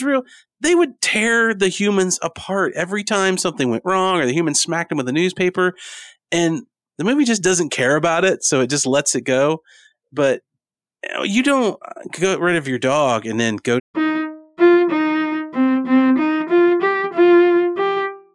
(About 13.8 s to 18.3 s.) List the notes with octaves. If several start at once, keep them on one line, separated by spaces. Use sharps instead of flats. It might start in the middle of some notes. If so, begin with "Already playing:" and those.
D#4
F4
D#4
C4
C4
D#4
F4
G4
F4
G4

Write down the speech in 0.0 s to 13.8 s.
real, they would tear the humans apart every time something went wrong or the humans smacked them with a newspaper. And the movie just doesn't care about it. So it just lets it go. But you, don't uh, get rid of your dog and then go